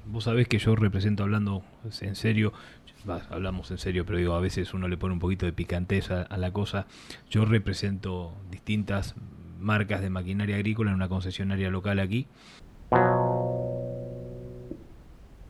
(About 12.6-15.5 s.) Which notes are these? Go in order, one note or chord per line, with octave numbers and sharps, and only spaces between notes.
B2 F3 F#3